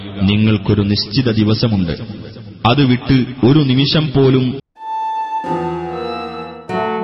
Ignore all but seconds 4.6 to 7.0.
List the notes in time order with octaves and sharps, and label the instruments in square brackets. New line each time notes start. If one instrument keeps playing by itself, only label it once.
[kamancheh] A5
[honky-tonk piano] E2 F3
[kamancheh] A#3 E6
[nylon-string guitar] F#3 [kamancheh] A3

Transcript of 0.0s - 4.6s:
നിങ്ങൾക്കൊരു നിശ്ചിത ദിവസമുണ്ട് അത് വിട്ട് ഒരു നിമിഷം പോലും